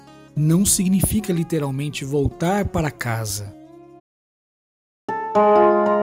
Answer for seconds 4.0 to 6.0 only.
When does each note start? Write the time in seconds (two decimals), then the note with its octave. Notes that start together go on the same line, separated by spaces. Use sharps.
5.09 A4
5.35 G#3
5.55 F4
5.86 A#5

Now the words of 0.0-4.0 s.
não significa literalmente voltar para casa,